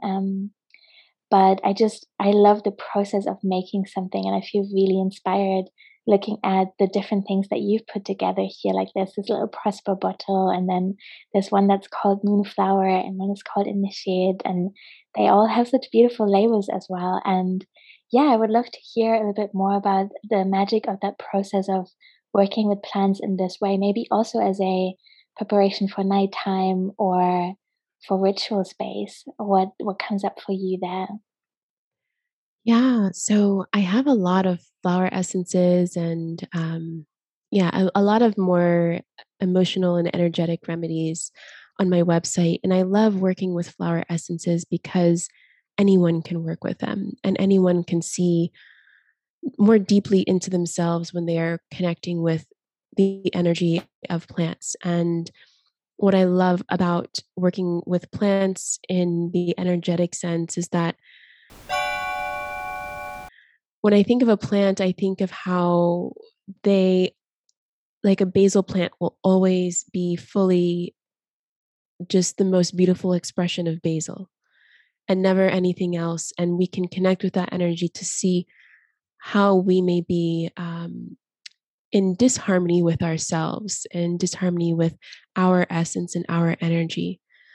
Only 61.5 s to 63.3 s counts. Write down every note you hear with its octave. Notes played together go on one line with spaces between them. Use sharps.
D5 F#5 G#5 C#6 F#6 D7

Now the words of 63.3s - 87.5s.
when I think of a plant, I think of how they, like a basil plant, will always be fully just the most beautiful expression of basil and never anything else. And we can connect with that energy to see how we may be um, in disharmony with ourselves, in disharmony with our essence and our energy.